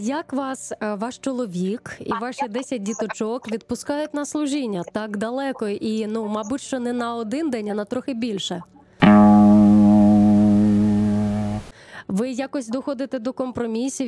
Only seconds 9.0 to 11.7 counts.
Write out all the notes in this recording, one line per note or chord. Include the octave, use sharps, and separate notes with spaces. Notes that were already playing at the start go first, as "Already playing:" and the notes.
F2 G#2